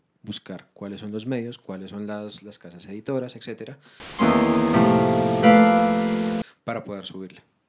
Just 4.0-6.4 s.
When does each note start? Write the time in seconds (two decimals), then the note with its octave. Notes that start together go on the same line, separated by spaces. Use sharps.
4.19 E2 D#3 A#3 C#4 C6
4.73 A2 C3 F3 A#3
5.42 A3 A#3 F4 B4 D5 F5